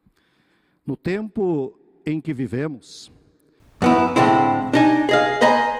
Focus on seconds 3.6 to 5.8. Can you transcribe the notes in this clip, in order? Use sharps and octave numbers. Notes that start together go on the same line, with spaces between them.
F#2 B3 E4
A2 D3 G#3 C4 E4
D4 D#4 G#5
G#4 D#5 F5
B4 C5 D#5 G#5 A#5 B5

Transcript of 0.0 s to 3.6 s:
No tempo em que vivemos,